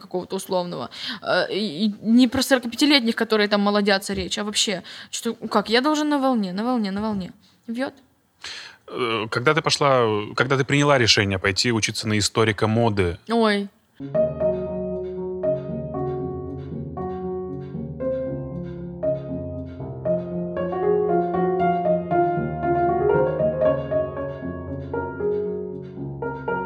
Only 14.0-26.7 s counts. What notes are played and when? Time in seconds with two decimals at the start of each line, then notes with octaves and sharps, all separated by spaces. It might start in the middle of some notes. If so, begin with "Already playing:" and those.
Already playing: C#3
14.14 D#2 D#5
14.40 F#3 D#5
14.66 F#3
14.92 F#3
15.17 F#3
15.43 C#3 D#5
15.69 D#2
15.94 C#3 F#4
16.20 F2
16.46 C#3
16.71 D#2
16.97 F#3 F#4
17.23 F#3
17.48 C#3
17.74 D#2
18.00 C3 C5
18.26 C#2
18.51 F3
18.77 F3
19.03 C#3 D#5
19.29 F2
19.55 C3
19.80 C2
20.05 F3 D#5
20.31 F3
20.57 F3 C#5
20.72 F#4
20.83 F3 G#4
21.08 F3 F4
21.34 F3 F#4
21.60 F3 F5
21.85 F3 D#5
22.11 D#3 F4
22.37 D#2
22.63 C#3 F4
22.75 F4
22.88 D#2 F#4
23.00 G#4
23.09 A#4
23.14 D#3 C5
23.27 C#5
23.39 D#2 D#5
23.52 C5
23.61 D#5
23.65 C#3 C#5
23.91 F#2 D#5
24.17 C#3 C#5
24.42 F2
24.68 C#3 C#5
24.93 F#2 A#4
25.19 F#3 G#4
25.45 F#3
25.71 C#3
25.97 C#2
26.22 C3 A#4
26.48 F#3 A#4